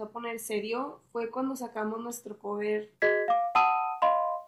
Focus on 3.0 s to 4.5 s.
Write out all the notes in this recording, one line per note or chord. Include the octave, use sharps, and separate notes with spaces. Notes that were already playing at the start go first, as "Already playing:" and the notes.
F#4 G#4 D#5 G#6 B6
F5 D6
F#5 A5 B5 D#6 E6 D#7
D#5 F5 B5 C6